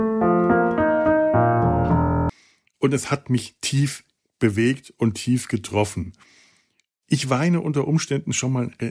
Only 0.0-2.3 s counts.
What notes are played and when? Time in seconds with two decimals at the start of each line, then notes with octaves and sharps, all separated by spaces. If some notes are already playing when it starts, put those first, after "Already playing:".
Already playing: A3
0.21 F3
0.50 A#3
0.78 D#4
1.06 D#4
1.34 A#2
1.62 E1
1.90 E1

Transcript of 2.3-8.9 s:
Und es hat mich tief bewegt und tief getroffen. Ich weine unter Umständen schon mal